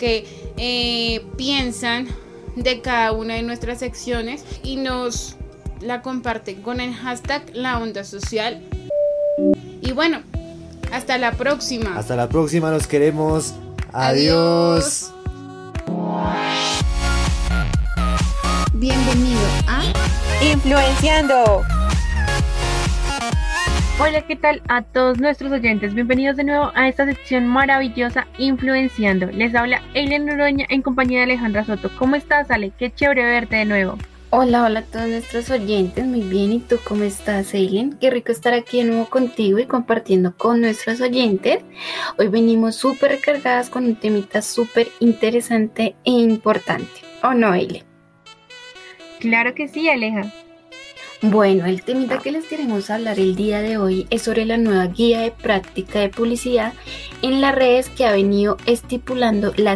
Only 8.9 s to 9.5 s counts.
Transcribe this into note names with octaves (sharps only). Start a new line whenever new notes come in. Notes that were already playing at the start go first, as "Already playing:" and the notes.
Already playing: D5
G3 D4 F#4